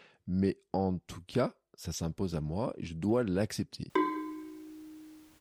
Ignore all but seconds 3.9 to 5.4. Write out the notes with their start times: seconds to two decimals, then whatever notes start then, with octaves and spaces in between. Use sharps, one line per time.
3.95 D#4 F#4